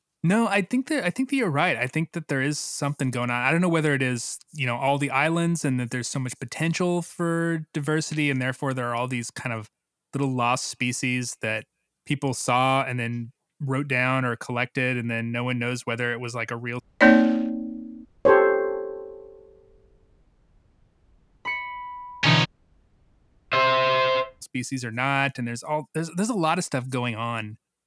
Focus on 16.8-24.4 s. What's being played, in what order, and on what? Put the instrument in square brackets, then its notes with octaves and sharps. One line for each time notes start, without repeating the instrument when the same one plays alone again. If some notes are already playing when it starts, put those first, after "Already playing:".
[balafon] A#3 C4 D#4 C#5 D5
[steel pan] G4 A4 C5 C#5
[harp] B5 C#7
[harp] B2 D3 E3 [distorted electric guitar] C#4 D#4
[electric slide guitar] C5 E5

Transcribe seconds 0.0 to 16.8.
No, I think that I think that you're right. I think that there is something going on. I don't know whether it is, you know, all the islands and that there's so much potential for diversity and therefore there are all these kind of little lost species that people saw and then wrote down or collected and then no one knows whether it was like a real